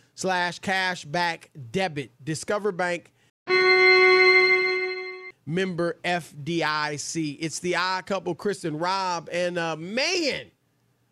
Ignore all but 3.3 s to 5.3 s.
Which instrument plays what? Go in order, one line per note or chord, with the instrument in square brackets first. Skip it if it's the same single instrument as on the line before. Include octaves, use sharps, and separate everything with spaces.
[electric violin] F#4 C7